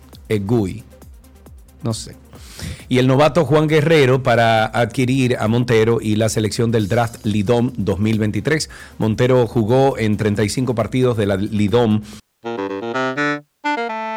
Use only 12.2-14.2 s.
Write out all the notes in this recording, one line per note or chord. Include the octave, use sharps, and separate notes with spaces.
A#2
G2
G2
A#2
C3
D3
D4
A#3
A3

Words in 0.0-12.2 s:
Egui. No sé. y el novato Juan Guerrero para adquirir a Montero y la selección del draft Lidom 2023. Montero jugó en 35 partidos de la Lidom